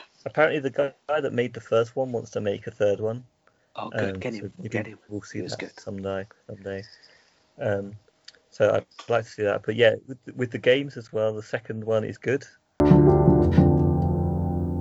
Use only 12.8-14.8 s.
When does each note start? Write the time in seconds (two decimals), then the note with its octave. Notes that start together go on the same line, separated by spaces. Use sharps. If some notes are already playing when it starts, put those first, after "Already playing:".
Already playing: D2 D4
12.91 D3 F3
13.06 D2 G4
13.24 D3 F3
13.40 F1
13.57 F2 D3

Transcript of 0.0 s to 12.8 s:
Apparently, the guy that made the first one wants to make a third one. oh, good. Um, get him. Get him. We'll see that good. someday. Someday. Um, so I'd like to see that. But yeah, with, with the games as well, the second one is good.